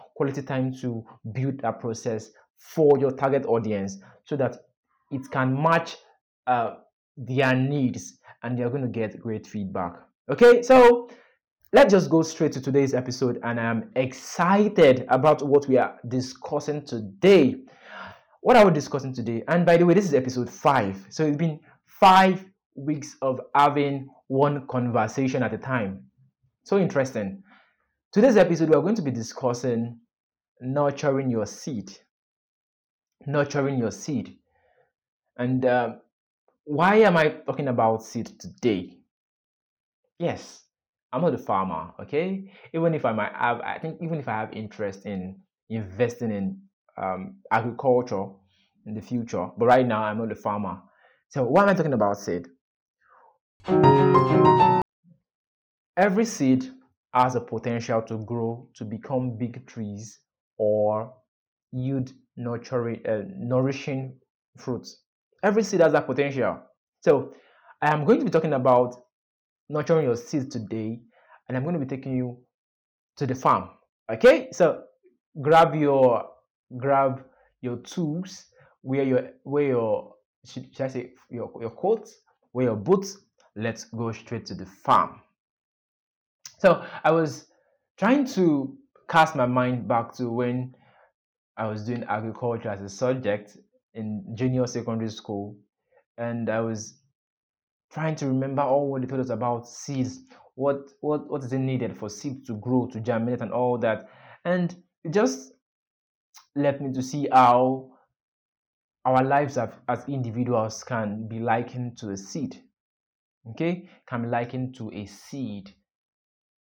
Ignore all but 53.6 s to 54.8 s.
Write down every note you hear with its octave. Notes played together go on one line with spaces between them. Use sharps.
D#3 F#3
C#3 A#5
F#3
C3 C6
D#3 F#3
B2 A#5
F#3 A5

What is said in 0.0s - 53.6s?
quality time to build that process for your target audience so that it can match uh, their needs and they're going to get great feedback. Okay, so let's just go straight to today's episode and i'm excited about what we are discussing today. What are we discussing today? And by the way this is episode five. So it's been five weeks of having one conversation at a time. So interesting. Today's episode we're going to be discussing nurturing your seed. Nurturing your seed. And uh, why am i talking about seed today? Yes I'm not a farmer, okay? Even if I might have, I think even if I have interest in investing in um, agriculture in the future, but right now I'm not a farmer. So what am I talking about seed?